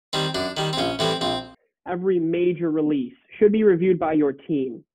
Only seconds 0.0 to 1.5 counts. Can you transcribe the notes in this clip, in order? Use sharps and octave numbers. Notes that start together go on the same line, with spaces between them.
D#3 G3 C4
F#2 D4
D#3 G3
C4
A#1 C#4
A2 E3 G3 C4
A#1 C4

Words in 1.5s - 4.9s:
every major release should be reviewed by your team.